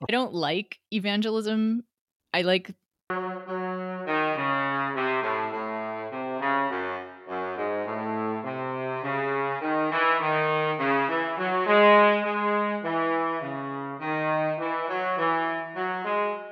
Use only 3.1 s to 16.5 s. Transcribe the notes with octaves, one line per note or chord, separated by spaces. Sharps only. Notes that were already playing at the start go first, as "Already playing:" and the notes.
Already playing: F#3
F#3
D#3
C#3
C3
A2
A2
C3
C#3
F#2
F#2
G#2
A2
C3
C#3
D#3
E3
D#3
C#3
E3
F#3
G#3
G#3
E3
C#3
D#3
E3
F#3
E3
F#3
G#3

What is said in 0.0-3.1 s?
I don't like evangelism, I like